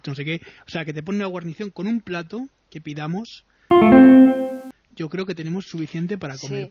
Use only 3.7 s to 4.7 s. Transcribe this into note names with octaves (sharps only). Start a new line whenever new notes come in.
F4
A3
C4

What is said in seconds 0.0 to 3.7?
no sé qué. O sea, que te ponen una guarnición con un plato que pidamos